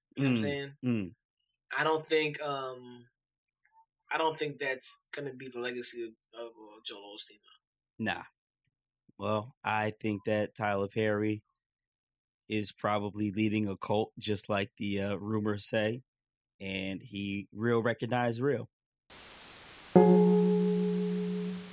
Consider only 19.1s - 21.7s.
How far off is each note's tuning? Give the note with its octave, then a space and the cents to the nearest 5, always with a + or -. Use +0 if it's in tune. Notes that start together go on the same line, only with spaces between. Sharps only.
F#3 -40 G#4 +25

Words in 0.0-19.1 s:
You know what I'm Mm, saying? mm. I don't think, um, I don't think that's gonna be the legacy of, of uh, Joel Osteen. Nah. Well, I think that Tyler Perry is probably leading a cult, just like the uh, rumors say, and he real recognize real,